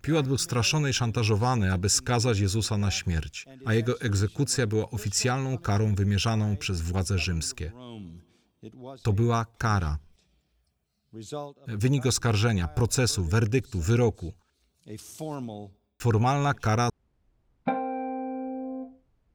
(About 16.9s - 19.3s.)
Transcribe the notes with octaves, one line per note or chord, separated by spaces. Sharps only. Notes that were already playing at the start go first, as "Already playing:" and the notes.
C4 A#4 C5 F5 G5